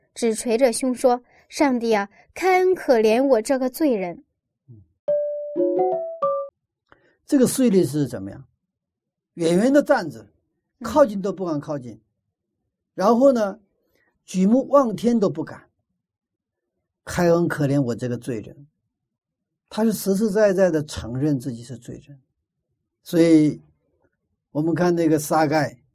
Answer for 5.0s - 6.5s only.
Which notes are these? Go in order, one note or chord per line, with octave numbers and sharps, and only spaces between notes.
D5
D#4 F4 C#5
F#4 C5 F#5
E5
C#5 D6